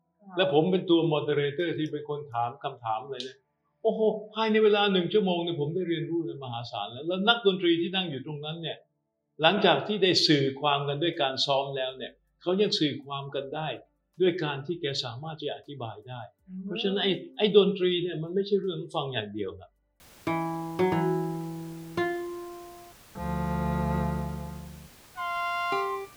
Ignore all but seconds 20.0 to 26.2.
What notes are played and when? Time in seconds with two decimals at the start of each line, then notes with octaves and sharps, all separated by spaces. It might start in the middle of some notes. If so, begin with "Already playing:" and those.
20.27 E3
20.79 F#3
20.92 E3
21.97 F4
23.17 D2 F3
25.17 F5 C6
25.72 G4